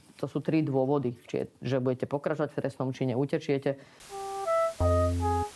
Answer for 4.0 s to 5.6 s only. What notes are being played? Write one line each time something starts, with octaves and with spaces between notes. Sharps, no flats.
G4
E5
F2 D#5
G#4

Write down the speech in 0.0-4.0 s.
to sú tri dôvody. Či je, že budete pokračovať v trestnom čine, utečiete,